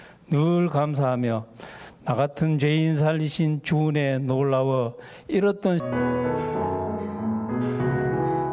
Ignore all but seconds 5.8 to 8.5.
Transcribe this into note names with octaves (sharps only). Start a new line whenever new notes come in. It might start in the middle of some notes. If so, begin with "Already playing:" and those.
Already playing: B2 C#5 D#5
E2 B4
D#3 A4
F#2
G#3
A2
B2 G#4
C#2 F#4
E3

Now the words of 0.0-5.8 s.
늘 감사하며 나 같은 죄인 살리신 주은에 놀라워 잃었던